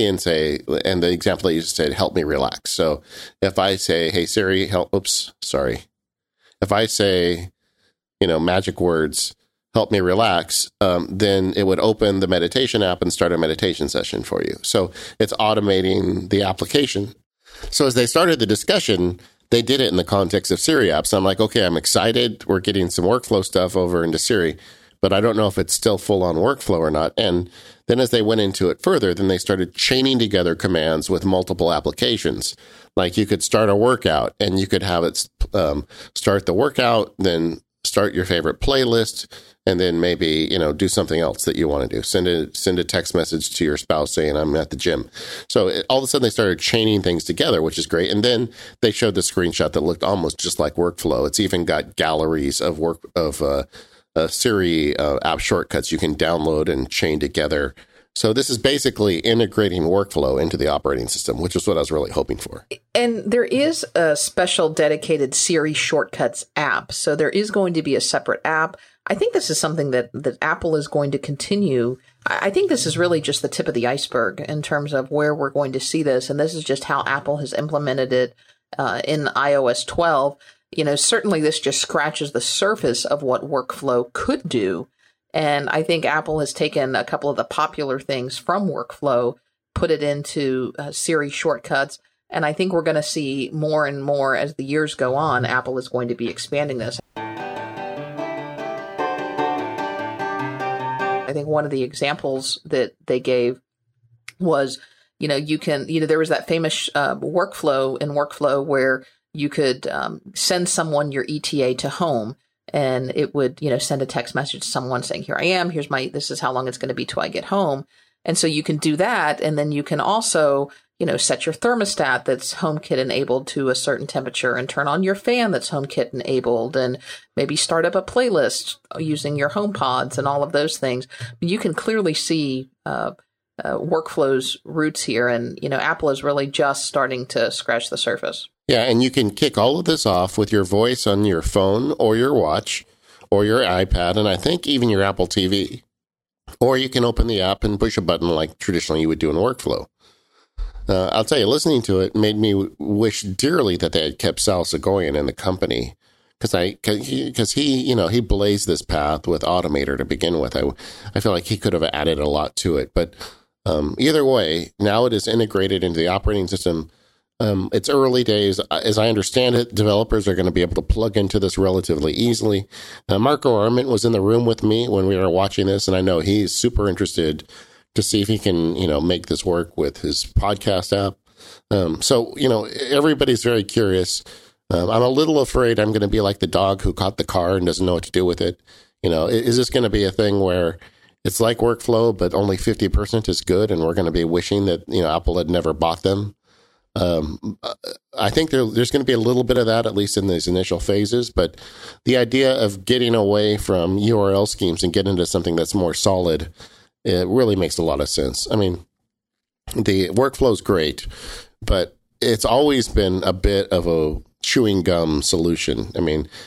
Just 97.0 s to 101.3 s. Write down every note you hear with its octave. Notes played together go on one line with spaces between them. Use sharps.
A2
G3 B3
A2
G3 B3
D3
A3 E4 G4
D3
A3 E4 G4
G3
D4 F#4 A4 C5
G3
D4 F#4 A4 C5
A2
G3 D4
A2
G3 D4
C3
G3 C4 G4
C3
G3 C4 G4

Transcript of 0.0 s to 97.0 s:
And say, and the example that you just said, help me relax. So if I say, hey Siri, help, oops, sorry. If I say, you know, magic words, help me relax, um, then it would open the meditation app and start a meditation session for you. So it's automating the application. So as they started the discussion, they did it in the context of Siri apps. I'm like, okay, I'm excited. We're getting some workflow stuff over into Siri, but I don't know if it's still full on workflow or not. And then as they went into it further, then they started chaining together commands with multiple applications. Like you could start a workout and you could have it um, start the workout, then start your favorite playlist, and then maybe you know do something else that you want to do. Send a send a text message to your spouse saying I'm at the gym. So it, all of a sudden they started chaining things together, which is great. And then they showed the screenshot that looked almost just like workflow. It's even got galleries of work of uh, uh, Siri uh, app shortcuts you can download and chain together. So this is basically integrating workflow into the operating system, which is what I was really hoping for. And there is a special dedicated Siri shortcuts app. So there is going to be a separate app. I think this is something that, that Apple is going to continue. I think this is really just the tip of the iceberg in terms of where we're going to see this. And this is just how Apple has implemented it uh, in iOS 12. You know, certainly this just scratches the surface of what workflow could do. And I think Apple has taken a couple of the popular things from workflow, put it into uh, Siri shortcuts, and I think we're going to see more and more as the years go on. Apple is going to be expanding this.